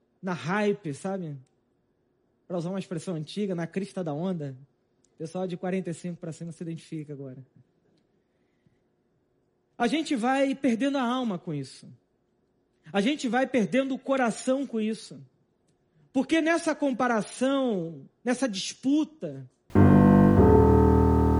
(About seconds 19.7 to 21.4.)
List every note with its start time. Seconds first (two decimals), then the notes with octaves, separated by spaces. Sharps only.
19.75 G1
20.37 D#1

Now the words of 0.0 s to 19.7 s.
na hype, sabe? Para usar uma expressão antiga, na crista da onda. O pessoal de 45 para cima se identifica agora. A gente vai perdendo a alma com isso. A gente vai perdendo o coração com isso. Porque nessa comparação, nessa disputa